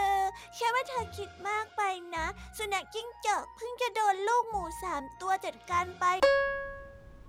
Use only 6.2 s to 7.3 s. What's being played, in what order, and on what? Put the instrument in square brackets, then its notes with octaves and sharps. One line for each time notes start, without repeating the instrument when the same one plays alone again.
[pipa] C#5